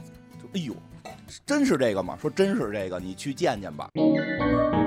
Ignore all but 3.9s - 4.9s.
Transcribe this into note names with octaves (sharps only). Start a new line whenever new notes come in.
D#3 F#3 A#3 C#4 D#4
F#6 A6 B6 C7
A#1 B3 D4 C#6 G6 A#6
D5 D#5
F#2 D#3 G#3 A#3 G#5 A#5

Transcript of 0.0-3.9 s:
就哎呦。真是这个吗？说真是这个，你去见见吧。